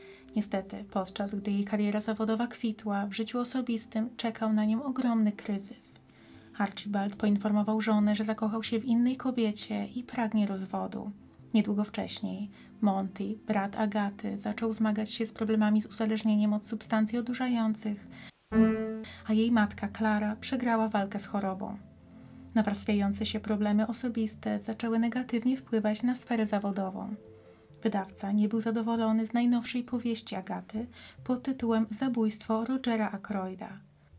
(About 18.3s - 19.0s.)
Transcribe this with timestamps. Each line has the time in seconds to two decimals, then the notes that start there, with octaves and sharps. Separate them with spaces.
18.52 A3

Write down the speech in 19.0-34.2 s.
a jej matka Klara przegrała walkę z chorobą. Nawarstwiające się problemy osobiste zaczęły negatywnie wpływać na sferę zawodową. Wydawca nie był zadowolony z najnowszej powieści Agaty pod tytułem Zabójstwo Rogera Ackroyda.